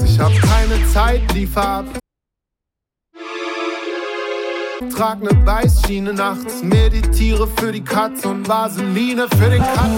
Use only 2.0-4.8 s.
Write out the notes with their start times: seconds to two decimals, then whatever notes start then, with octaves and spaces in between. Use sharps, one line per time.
3.12 E4 F4 A4 C#5 D6 D#6
3.75 F4 G#4 C5 C#5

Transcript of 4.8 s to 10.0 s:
trag ne Beißschiene nachts, meditiere für die Katz und Vaseline für den Cut.